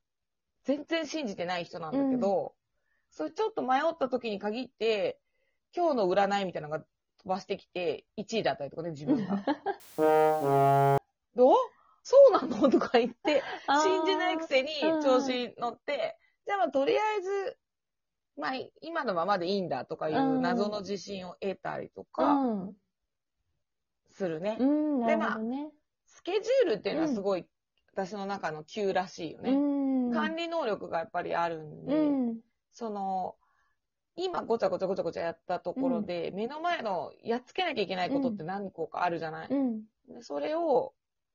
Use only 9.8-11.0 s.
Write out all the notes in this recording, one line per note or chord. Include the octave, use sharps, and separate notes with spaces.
D#3
C#3